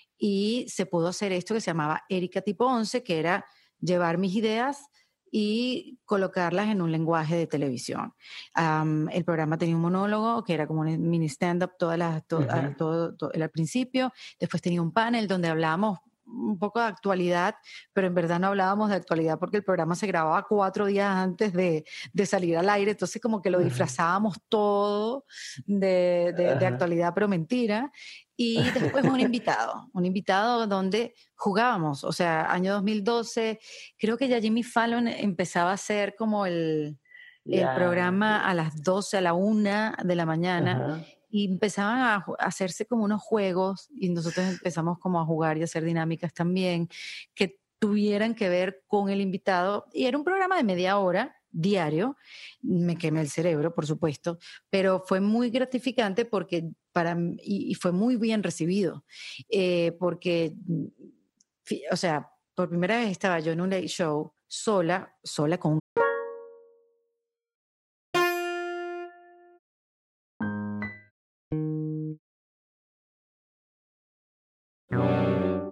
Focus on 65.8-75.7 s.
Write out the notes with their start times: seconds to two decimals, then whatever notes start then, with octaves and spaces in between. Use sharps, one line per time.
65.97 A#4 C#5
68.14 F4
70.41 G#2 G6
70.82 B6
71.52 D#3
74.92 F#2 B2 F#3 G3 D4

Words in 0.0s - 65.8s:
y se pudo hacer esto que se llamaba Erika Tipo 11, que era llevar mis ideas y colocarlas en un lenguaje de televisión. El programa tenía un monólogo que era como un mini stand-up todas las, to- Ujú. a- todo, todo- al principio. Después tenía un panel donde hablábamos un poco de actualidad, pero en verdad no hablábamos de actualidad porque el programa se grababa cuatro días antes de, de salir al aire, entonces como que lo disfrazábamos todo de, de- actualidad, pero mentira. Y después un invitado, un invitado donde jugábamos, o sea, año 2012, creo que ya Jimmy Fallon empezaba a hacer como el, el programa a las 12, a la 1 de la mañana. Y empezaban a, hacerse como unos juegos y nosotros empezamos como a jugar y a hacer dinámicas también que tuvieran que ver con el invitado y era un programa de media hora diario, me quemé el cerebro, por supuesto, pero fue muy gratificante porque para y, y fue muy bien recibido, eh, porque, o sea, por primera vez estaba yo en un late show sola, sola con un